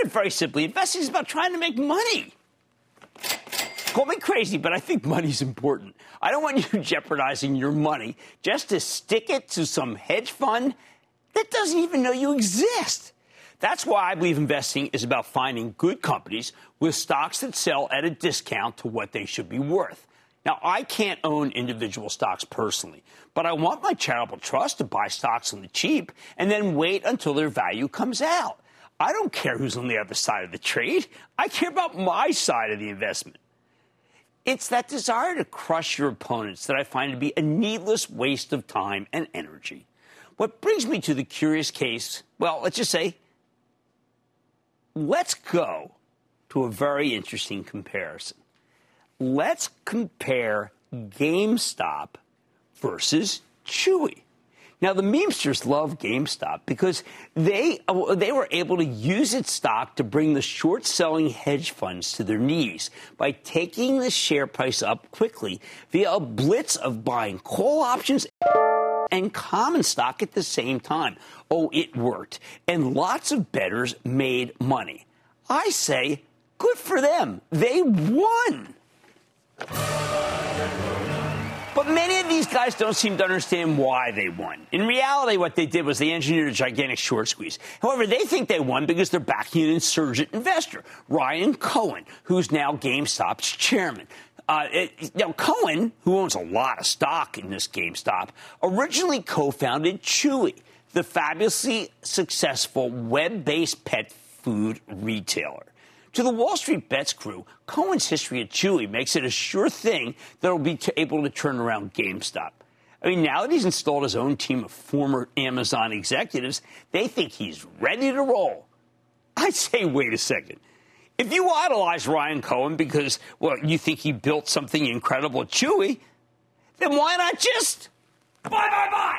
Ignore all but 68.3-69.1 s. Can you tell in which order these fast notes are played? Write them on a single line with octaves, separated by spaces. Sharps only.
F5 D5 D#5 A4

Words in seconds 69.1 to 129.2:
and common stock at the same time. Oh, it worked. And lots of bettors made money. I say, good for them. They won. But many of these guys don't seem to understand why they won. In reality, what they did was they engineered a gigantic short squeeze. However, they think they won because they're backing an insurgent investor, Ryan Cohen, who's now GameStop's chairman. Uh, it, now, Cohen, who owns a lot of stock in this GameStop, originally co-founded Chewy, the fabulously successful web-based pet food retailer. To the Wall Street Bets crew, Cohen's history at Chewy makes it a sure thing that he'll be able to turn around GameStop. I mean, now that he's installed his own team of former Amazon executives, they think he's ready to roll. I say, wait a second. If you idolize Ryan Cohen because, well, you think he built something incredible at Chewy, then why not just Buy, buy, buy!